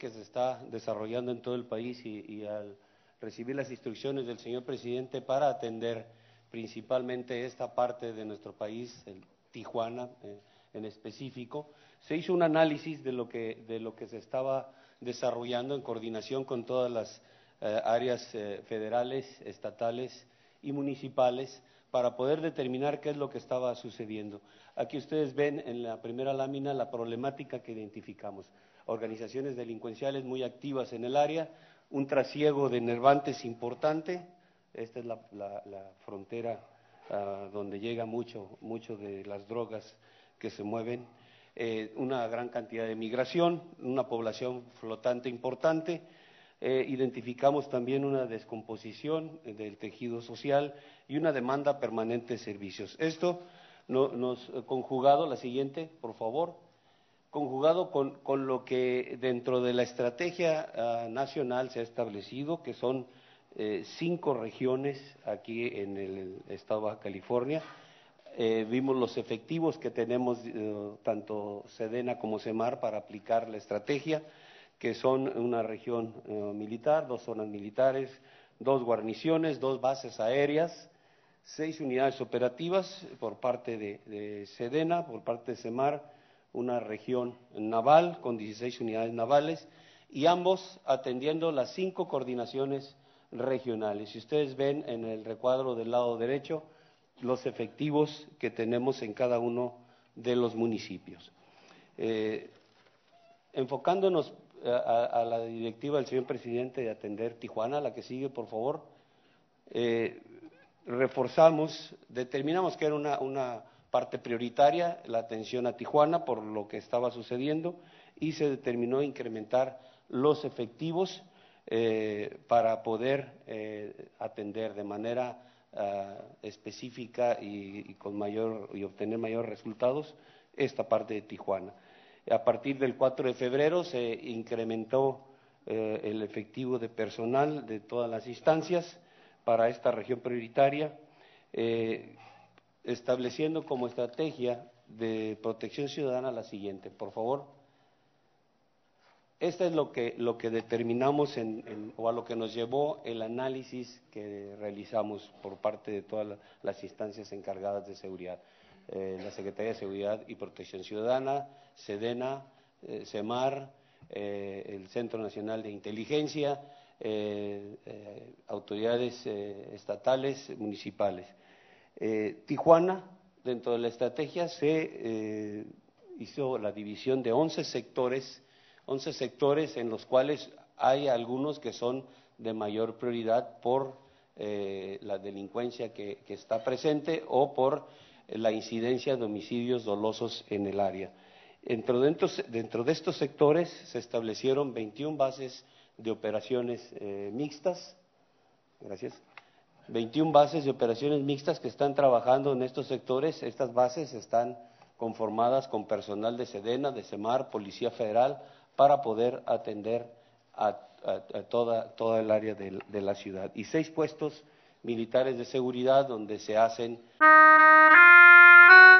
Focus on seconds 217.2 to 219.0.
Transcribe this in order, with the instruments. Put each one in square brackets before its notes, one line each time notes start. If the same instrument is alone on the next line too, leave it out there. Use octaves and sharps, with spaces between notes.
[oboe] D#4
D#4
D#4
F4
F#4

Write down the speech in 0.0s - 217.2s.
que se está desarrollando en todo el país y, al recibir las instrucciones del señor presidente para atender principalmente esta parte de nuestro país, el Tijuana eh, en específico, se hizo un análisis de lo que, de lo que se estaba desarrollando en coordinación con todas las eh, áreas eh, federales, estatales y municipales para poder determinar qué es lo que estaba sucediendo. Aquí ustedes ven en la primera lámina la problemática que identificamos. Organizaciones delincuenciales muy activas en el área, un trasiego de nervantes importante, esta es la, frontera ah, donde llega mucho, mucho de las drogas que se mueven, eh, una gran cantidad de migración, una población flotante importante. Eh, identificamos también una descomposición del tejido social y una demanda permanente de servicios. Esto nos ha conjugado, la siguiente, por favor, conjugado con, lo que dentro de la estrategia ah, nacional se ha establecido, que son eh, cinco regiones aquí en el estado de Baja California, eh, vimos los efectivos que tenemos eh, tanto Sedena como Semar para aplicar la estrategia, que son una región eh, militar, dos zonas militares, dos guarniciones, dos bases aéreas, seis unidades operativas por parte de, Sedena, por parte de Semar, una región naval con 16 unidades navales y ambos atendiendo las cinco coordinaciones regionales. Si ustedes ven en el recuadro del lado derecho, los efectivos que tenemos en cada uno de los municipios. Eh, enfocándonos a, la directiva del señor presidente de atender Tijuana, la que sigue, por favor, eh, reforzamos, determinamos que era una, parte prioritaria la atención a Tijuana por lo que estaba sucediendo y se determinó incrementar los efectivos eh, para poder atender de manera Ah, específica y, con mayor y obtener mayores resultados esta parte de Tijuana. A partir del 4 de febrero se incrementó eh, el efectivo de personal de todas las instancias para esta región prioritaria, eh, estableciendo como estrategia de protección ciudadana la siguiente. Por favor. Este es lo que, lo que determinamos en, o a lo que nos llevó el análisis que realizamos por parte de todas las instancias encargadas de seguridad. Eh, la Secretaría de Seguridad y Protección Ciudadana, SEDENA, eh, CEMAR, eh, el Centro Nacional de Inteligencia, autoridades estatales, municipales. Tijuana, dentro de la estrategia, se hizo la división de 11 sectores 11 sectores en los cuales hay algunos que son de mayor prioridad por eh, la delincuencia que, está presente o por la incidencia de homicidios dolosos en el área. Dentro, de estos sectores se establecieron 21 bases de operaciones eh, mixtas. Gracias. 21 bases de operaciones mixtas que están trabajando en estos sectores. Estas bases están conformadas con personal de Sedena, de Semar, Policía Federal, para poder atender a, toda, el área de, la ciudad. Y seis puestos militares de seguridad donde se hacen